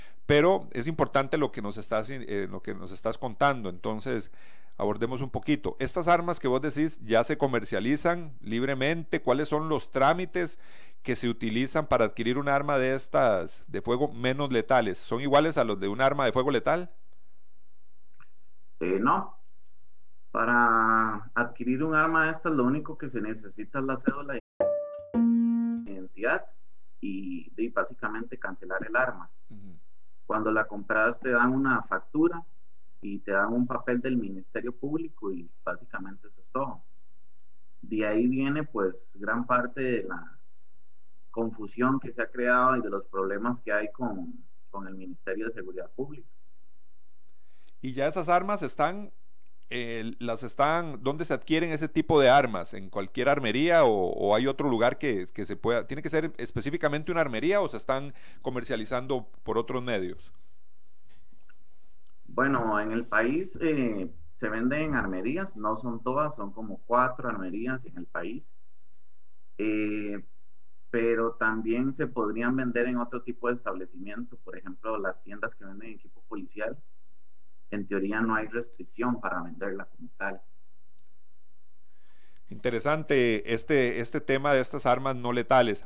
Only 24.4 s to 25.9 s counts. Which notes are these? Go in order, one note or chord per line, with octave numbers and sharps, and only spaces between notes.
D5
A#3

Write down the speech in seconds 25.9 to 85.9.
identidad y, básicamente cancelar el arma. Cuando la compras te dan una factura y te dan un papel del Ministerio Público y básicamente eso es todo. De ahí viene pues gran parte de la confusión que se ha creado y de los problemas que hay con, el Ministerio de Seguridad Pública. Y ya esas armas están, eh, las están, ¿dónde se adquieren ese tipo de armas? ¿En cualquier armería o, hay otro lugar que, que, se pueda, tiene que ser específicamente una armería o se están comercializando por otros medios? Bueno, en el país eh, se venden armerías, no son todas, son como cuatro armerías en el país. Eh, pero también se podrían vender en otro tipo de establecimiento, por ejemplo, las tiendas que venden equipo policial. En teoría no hay restricción para venderla como tal. Interesante este, este tema de estas armas no letales.